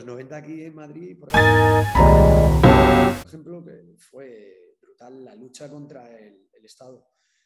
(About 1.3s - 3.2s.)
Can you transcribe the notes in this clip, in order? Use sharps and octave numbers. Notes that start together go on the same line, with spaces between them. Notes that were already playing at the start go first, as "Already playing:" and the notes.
E2 G#2 D#4 A#4 D#5 G#5 A6
D#1 C2 G3 G#3 A#3 A#5 B5
G1 C#2 F#3 B3 G4 A5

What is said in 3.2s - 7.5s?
ejemplo, que fue brutal la lucha contra el, Estado.